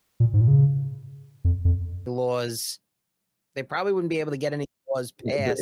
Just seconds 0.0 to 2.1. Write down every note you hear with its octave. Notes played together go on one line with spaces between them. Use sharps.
A#2
G#2
A#2
C#3
F2
F2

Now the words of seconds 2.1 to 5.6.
laws. They probably wouldn't be able to get any laws It- it- passed.